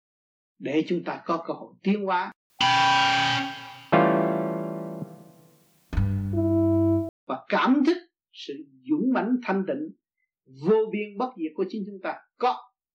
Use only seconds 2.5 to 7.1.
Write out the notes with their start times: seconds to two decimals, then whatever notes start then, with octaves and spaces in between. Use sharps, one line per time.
2.61 C#4 G5 B5
3.92 E3 G3 A3 C#4 F4
5.93 G2 D4
6.34 E4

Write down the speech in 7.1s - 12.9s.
và cảm thức sự dũng mãnh, thanh tịnh, vô biên bất diệt của chính chúng ta có,